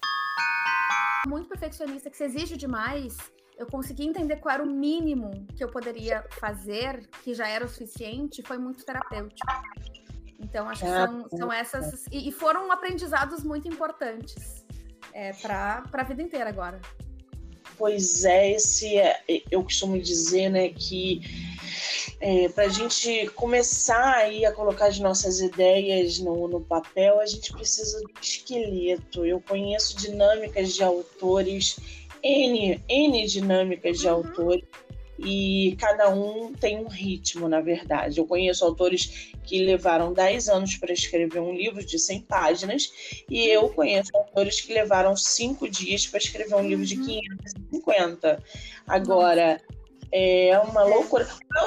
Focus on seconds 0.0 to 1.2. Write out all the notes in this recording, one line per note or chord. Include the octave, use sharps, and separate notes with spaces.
C#6 D#6 G#6 A6
A#5 F#6 G6 C#7 D#7
A#5 C6 G6 B6
G#5 D6 E6 C#7 D7